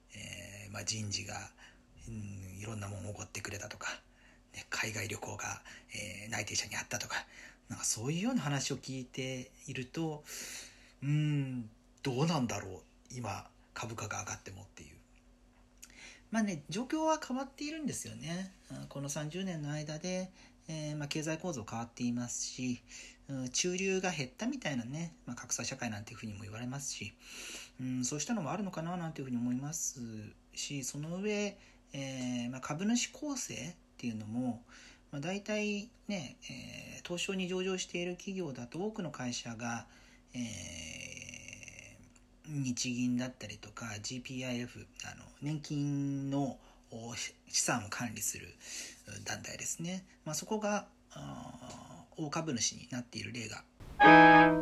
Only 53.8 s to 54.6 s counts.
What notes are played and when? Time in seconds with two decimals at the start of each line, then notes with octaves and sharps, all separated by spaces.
54.01 E3 D#4 G#5